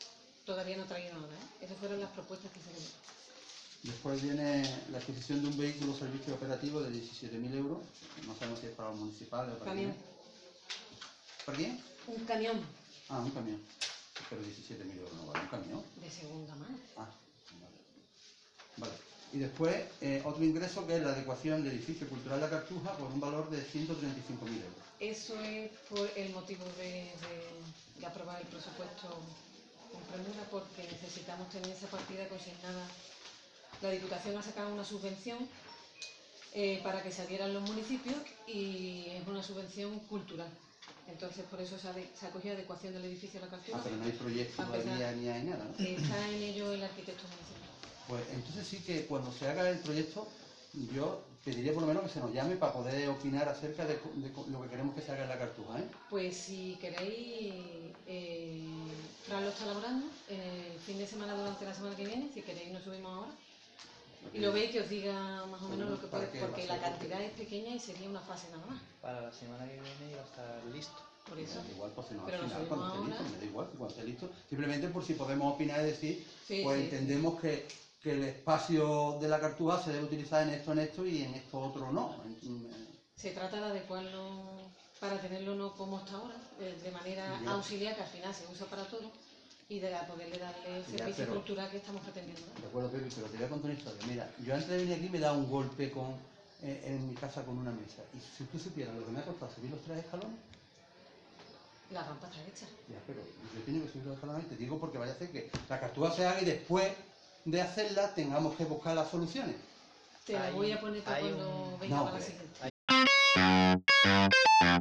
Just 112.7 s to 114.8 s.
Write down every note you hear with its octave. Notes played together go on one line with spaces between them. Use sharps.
C4
C#5
F#2
C#5
G2
C5
A5
F2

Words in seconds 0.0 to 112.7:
Todavía no ha traído nada, ¿eh? Esas fueron las propuestas que se le dieron. Después viene la adquisición de un vehículo servicio operativo de 17.000 euros. No sabemos si es para los municipales o para Camión. quién. ¿Para quién? Un camión Ah, un camión. Pero 17.000 euros no vale un camión. de segunda mano. Ah, vale. Vale. Y después eh, otro ingreso que es la adecuación del edificio cultural La Cartuja por un valor de 135.000 euros. Eso es por el motivo de, de- de aprobar el presupuesto con premura, porque necesitamos tener esa partida consignada. La Diputación ha sacado una subvención eh, para que se adhieran los municipios y es una subvención cultural. Entonces, por eso se ha, se cogido adecuación del edificio de la Ah, Cartuja. pero no hay proyecto todavía ni hay nada, ¿no? Está en ello el arquitecto municipal. Pues entonces sí que cuando se haga el proyecto, yo pediría por lo menos que se nos llame para poder opinar acerca de, de lo que queremos que se haga en la Cartuja, ¿eh? Pues si queréis, eh, Fran lo está elaborando el fin de semana durante la semana que viene, si queréis nos subimos ahora. Y lo veis que os diga más o menos lo que puede, ¿Para qué va a porque la cantidad es pequeña y sería una fase nada más. Para la semana que viene iba a estar listo. Por eso. Da igual, pues no, Pero al final, cuando esté listo, me da igual, cuando esté listo. Simplemente por si podemos opinar y decir, Sí, pues sí. entendemos que, que el espacio de la Cartuja se debe utilizar en esto, en esto y en esto otro no. Se trata de adecuarlo para tenerlo no como está ahora, eh, de manera Ya. auxiliar, que al final se usa para todo, y de poderle darle el servicio cultural que estamos pretendiendo. De acuerdo, Pepe, pero te voy a contar una historia. Mira, yo antes de venir aquí me he dado un golpe con, eh, en mi casa con una mesa. Y si tú supieras lo que me ha costado subir los tres escalones, La rampa está hecha. ya, pero yo tengo que subir los escalones, te digo porque vaya a hacer que la Cartuja se haga y después de hacerla tengamos que buscar las soluciones. Te la voy a poner para cuando un- venga No, para la eh, siguiente.